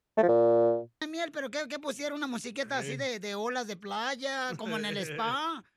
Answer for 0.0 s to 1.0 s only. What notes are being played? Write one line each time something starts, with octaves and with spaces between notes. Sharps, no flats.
A3
F3
A#2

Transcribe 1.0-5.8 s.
de miel, pero ¿qué, qué pusieron? ¿Una musiqueta así de, de olas de playa, como en el spa?